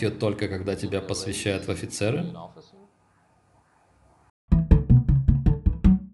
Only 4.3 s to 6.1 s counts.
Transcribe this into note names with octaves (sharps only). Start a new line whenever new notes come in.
E3
D3
B2
C#3
C#3
D3
E3
F#3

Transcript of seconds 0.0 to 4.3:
ее только, когда тебя посвящают в офицеры?